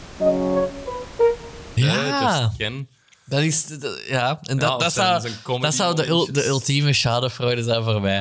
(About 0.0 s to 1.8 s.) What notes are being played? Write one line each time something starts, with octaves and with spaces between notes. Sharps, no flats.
C#3 F#3 C#4 D#5
C#5
B4
A#4